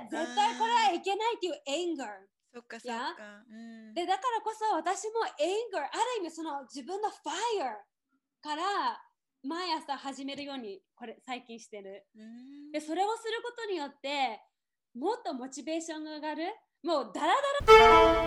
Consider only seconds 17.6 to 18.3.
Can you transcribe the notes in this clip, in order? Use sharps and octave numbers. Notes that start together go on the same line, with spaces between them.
A4
A#3
E4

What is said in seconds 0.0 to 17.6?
絶対これはいけないっていう anger そっかそっか。うん。でだからこそ私も anger ある意味その自分の fire から毎朝始めるようにこれ最近してる。うん。でそれをすることによってもっとモチベーションが上がる。もうダラダラな